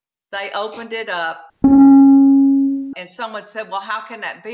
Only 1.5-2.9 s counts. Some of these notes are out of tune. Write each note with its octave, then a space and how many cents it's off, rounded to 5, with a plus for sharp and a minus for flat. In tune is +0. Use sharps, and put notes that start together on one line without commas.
C#4 -20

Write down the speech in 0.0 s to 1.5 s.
they opened it up.